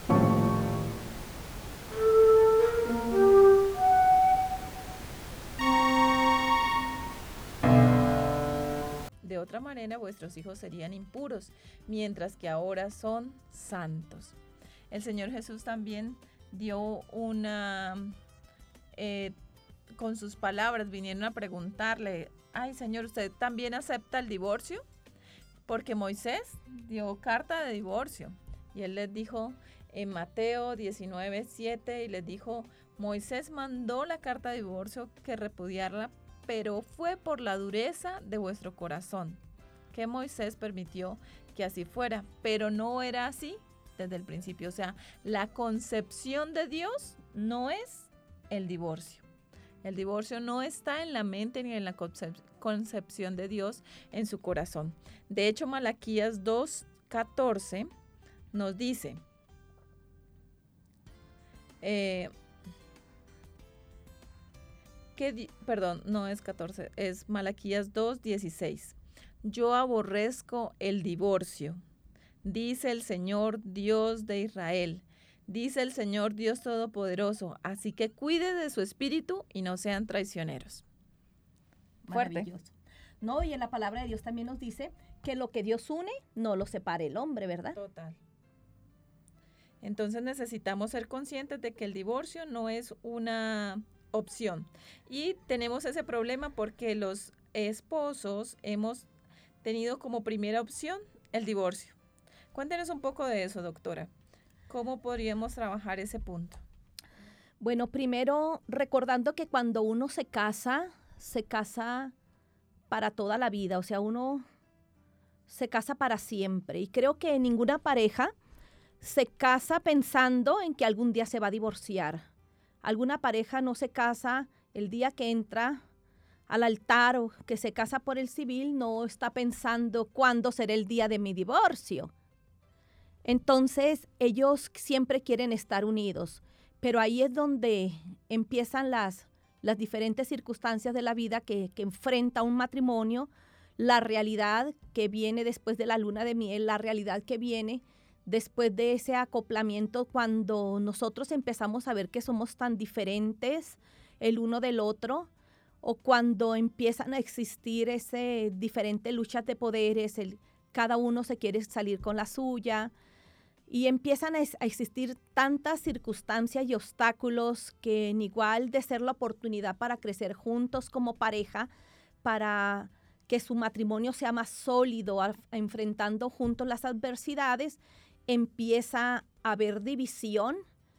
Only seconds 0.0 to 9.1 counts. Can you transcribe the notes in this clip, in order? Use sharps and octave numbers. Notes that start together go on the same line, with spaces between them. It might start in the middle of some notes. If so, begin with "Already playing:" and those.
D#1 A2 F3 C#5 C#6
A4
A#4
A#3
G4
F#5
C4 A#5 C#6
B1 D3